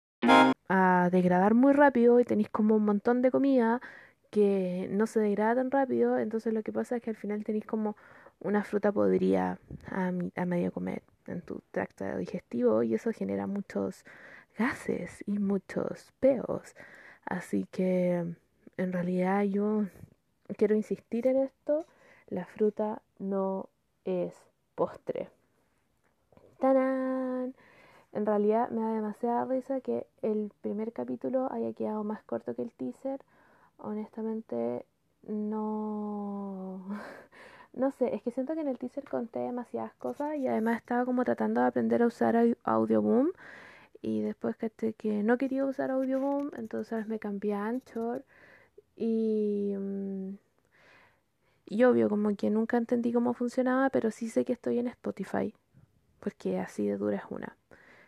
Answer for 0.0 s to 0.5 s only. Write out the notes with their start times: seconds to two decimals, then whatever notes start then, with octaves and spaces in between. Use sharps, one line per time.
0.23 A#2
0.27 C3 C4 D#4 A#4 F5 G#5